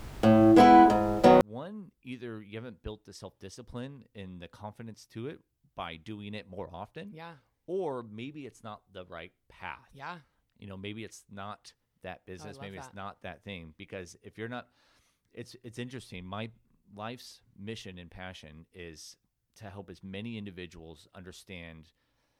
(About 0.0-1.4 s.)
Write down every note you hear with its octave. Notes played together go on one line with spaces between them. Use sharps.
A2
G#3 B3 E4 B4
G#2
D#3 F#3 B3